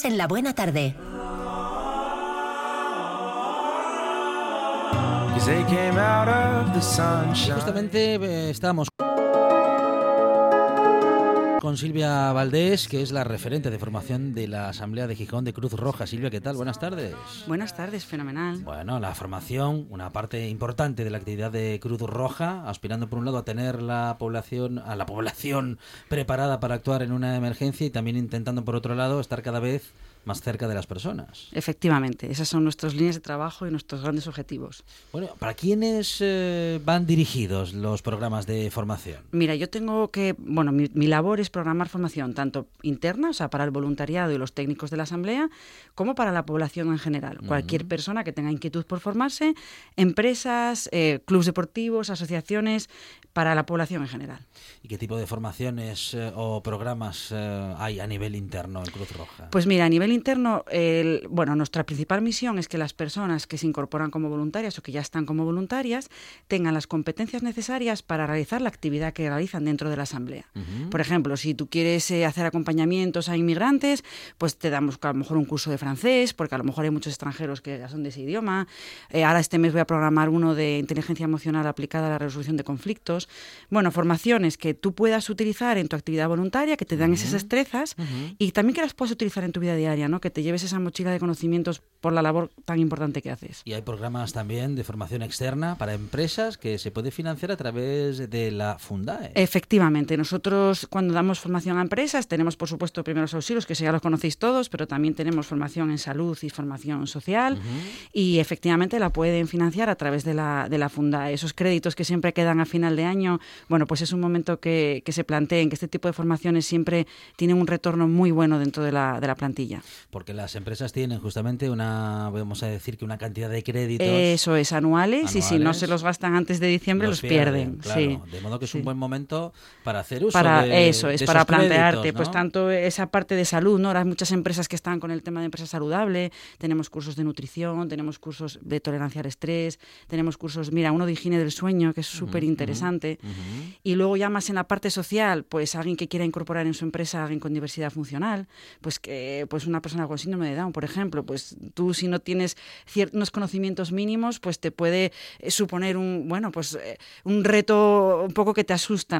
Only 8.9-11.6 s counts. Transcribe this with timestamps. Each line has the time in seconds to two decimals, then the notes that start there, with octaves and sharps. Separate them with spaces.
8.99 C#4 D#5
9.17 A3 C#5
9.34 A3 D#5
9.50 E4 D#5
9.64 C#4 E5
9.78 D#5
9.84 A3
10.01 C#4
10.18 A3
10.34 A3
10.51 E4 G#4
10.68 C#4
10.77 G#4
10.85 A3
11.01 D#4 G#4
11.19 G#3
11.36 D#4